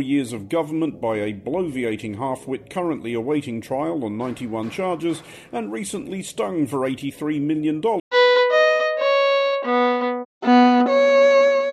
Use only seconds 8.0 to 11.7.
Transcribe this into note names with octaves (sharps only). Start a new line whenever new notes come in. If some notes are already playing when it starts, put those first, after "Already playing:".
B4
D#5
C#5
B3
B3
C#5